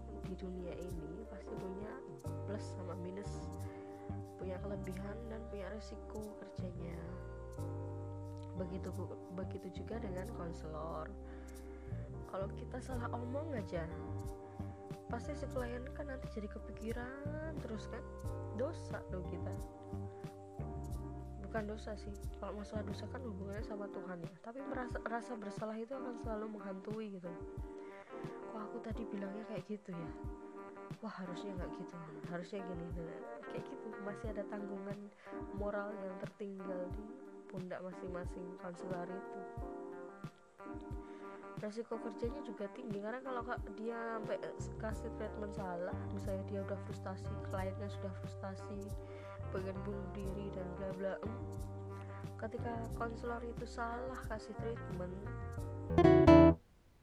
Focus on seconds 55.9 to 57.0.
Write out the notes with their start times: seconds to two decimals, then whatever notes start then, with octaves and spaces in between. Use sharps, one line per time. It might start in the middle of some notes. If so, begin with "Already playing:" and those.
Already playing: E2
55.98 F4
56.04 C#3 E4 F#4
56.27 E2 D4 E4